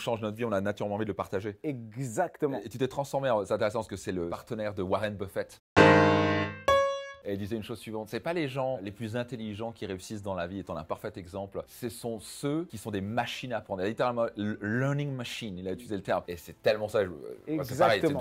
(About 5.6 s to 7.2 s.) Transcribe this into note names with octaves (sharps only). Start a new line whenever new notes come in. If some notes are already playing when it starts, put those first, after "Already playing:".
G2 D#3 G#3 C5
C#5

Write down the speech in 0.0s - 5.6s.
change notre vie, on a naturellement envie de le partager. Exactement. Et tu t'es transformé, c'est intéressant parce que c'est le partenaire de Warren Buffett.